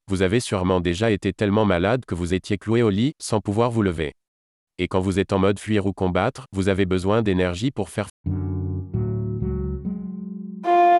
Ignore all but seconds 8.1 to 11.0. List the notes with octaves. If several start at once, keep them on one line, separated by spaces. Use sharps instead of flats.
F#2 D3
D2 A2 F#3
C#2 F#3 G#3
F#3 G#3
F4